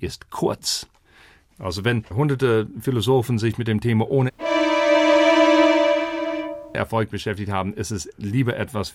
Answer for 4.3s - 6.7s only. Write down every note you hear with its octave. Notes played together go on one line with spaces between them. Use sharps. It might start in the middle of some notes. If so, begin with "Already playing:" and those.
D#4 E4 D5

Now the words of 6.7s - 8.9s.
Erfolg beschäftigt haben, ist es lieber etwas,